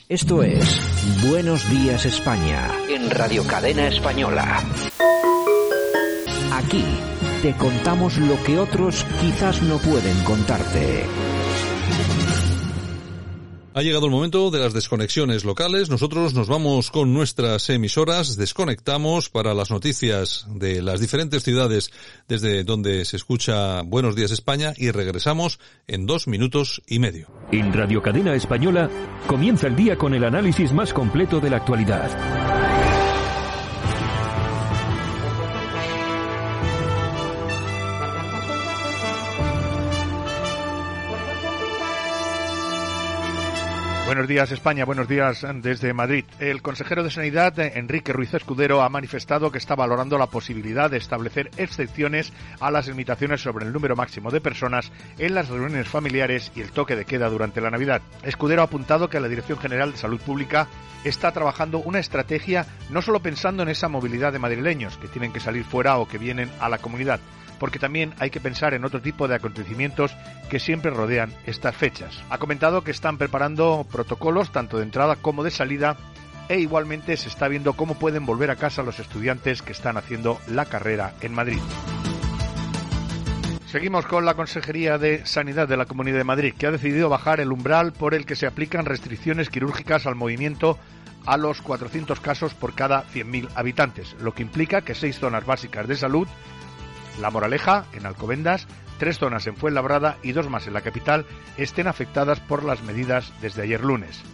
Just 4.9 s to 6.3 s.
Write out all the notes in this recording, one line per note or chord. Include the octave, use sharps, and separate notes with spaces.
F4 E5
F4
G#4
C#5
E4 D5